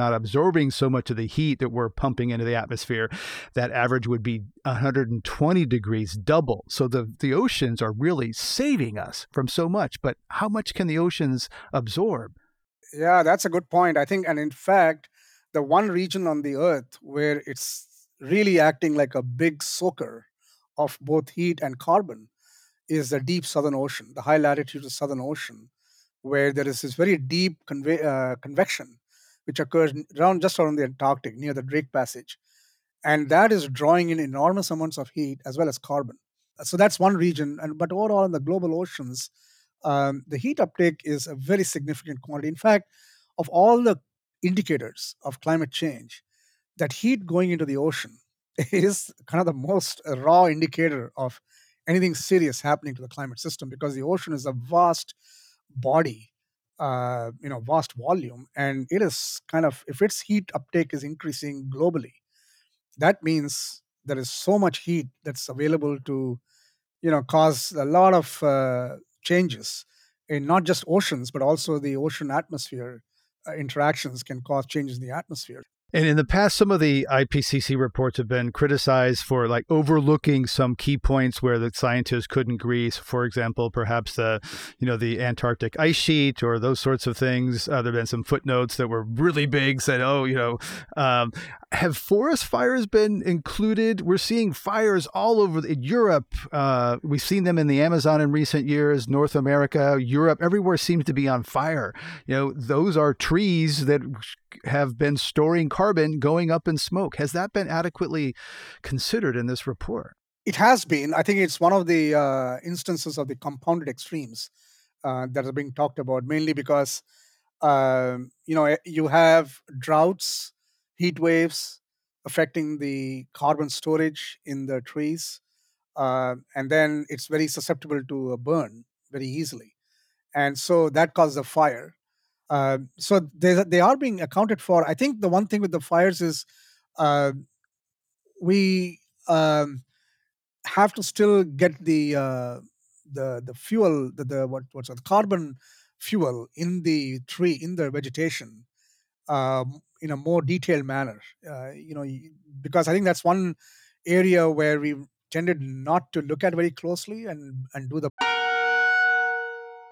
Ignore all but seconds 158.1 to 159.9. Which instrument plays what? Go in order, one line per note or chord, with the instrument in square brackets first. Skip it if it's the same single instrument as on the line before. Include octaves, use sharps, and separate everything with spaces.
[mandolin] A#4 [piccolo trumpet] F#5